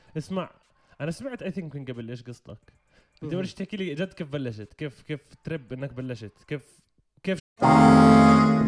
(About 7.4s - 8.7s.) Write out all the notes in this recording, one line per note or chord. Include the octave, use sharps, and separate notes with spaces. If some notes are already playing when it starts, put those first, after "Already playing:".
F2 C3 D#3 G#3 A3 C#4 F#4 F5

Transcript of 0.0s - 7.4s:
اسمع أنا سمعت I think من قبل إيش قصتك؟ بدي. اول تحكي لي جد كيف بلشت كيف كيف ترب إنك بلشت كيف كيف